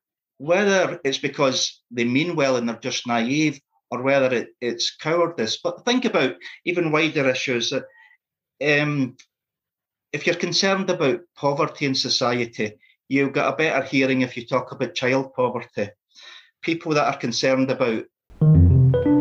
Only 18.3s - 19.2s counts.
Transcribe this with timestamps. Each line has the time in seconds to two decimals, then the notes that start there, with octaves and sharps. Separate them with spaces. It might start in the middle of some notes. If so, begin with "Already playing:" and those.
18.42 D#3
18.55 F2
18.70 C3
18.94 B4
19.06 D4